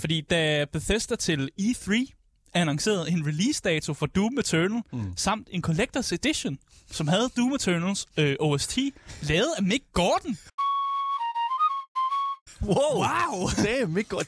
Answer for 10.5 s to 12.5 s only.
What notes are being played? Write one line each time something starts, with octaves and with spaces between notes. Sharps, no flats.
C#6
A#5
A#5
C6
D#6
C#6
C6
C#6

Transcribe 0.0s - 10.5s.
Fordi da Bethesda til E3 annoncerede en release-dato for Doom Eternal, mm. samt en Collector's Edition, som havde Doom Eternals øh, OST, lavet af Mick Gordon.